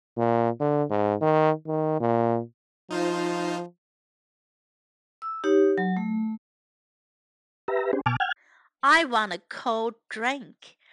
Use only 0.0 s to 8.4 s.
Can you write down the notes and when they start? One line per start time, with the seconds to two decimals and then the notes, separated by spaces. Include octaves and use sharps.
0.17 A#2
0.60 D3
0.90 G#2
1.21 D#3
1.67 D#3
2.00 A#2
2.91 F3 D#4 F4 C5
5.22 E6
5.44 D#4 G4 C#5
5.78 F#3
5.97 A3
7.68 G4 B4 E5 A#5
7.93 C#4 D4 G4 G#4 C5
8.06 B2 G#5 A5 D6 F6
8.20 F#5 G5 F6 G#6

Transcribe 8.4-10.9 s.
I want a cold drink.